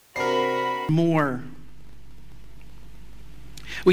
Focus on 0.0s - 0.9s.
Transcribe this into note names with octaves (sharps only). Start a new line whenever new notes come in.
C3 D4 F#4 A#4 B5 C7